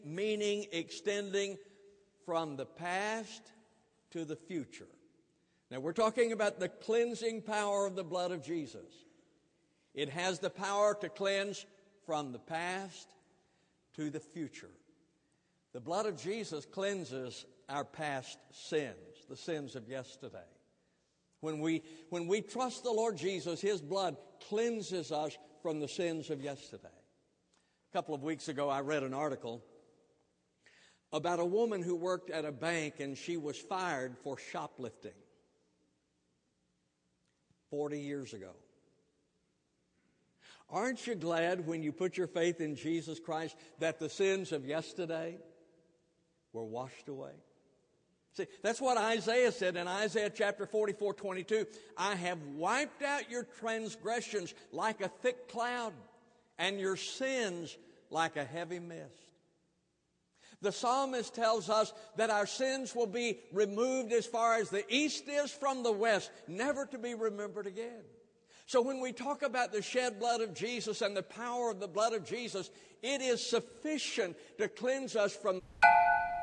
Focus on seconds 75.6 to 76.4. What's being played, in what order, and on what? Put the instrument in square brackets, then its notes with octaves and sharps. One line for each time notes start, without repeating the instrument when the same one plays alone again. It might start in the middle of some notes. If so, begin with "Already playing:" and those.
[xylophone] F5 G#5 A5 F#6 D#7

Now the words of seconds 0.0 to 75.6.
meaning extending from the past to the future. Now we're talking about the cleansing power of the blood of Jesus. It has the power to cleanse from the past to the future. The blood of Jesus cleanses our past sins, the sins of yesterday. When we, when we trust the Lord Jesus, His blood cleanses us from the sins of yesterday A couple of weeks ago, I read an article about a woman who worked at a bank and she was fired for shoplifting 40 years ago. Aren't you glad when you put your faith in Jesus Christ that the sins of yesterday were washed away? See, that's what Isaiah said in Isaiah chapter 44, 22. I have wiped out your transgressions like a thick cloud and your sins like a heavy mist. The psalmist tells us that our sins will be removed as far as the east is from the west, never to be remembered again. So when we talk about the shed blood of Jesus and the power of the blood of Jesus, it is sufficient to cleanse us from